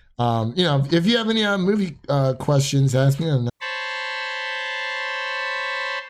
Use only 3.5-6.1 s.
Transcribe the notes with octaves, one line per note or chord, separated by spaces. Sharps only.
C5 C#5 A5 B5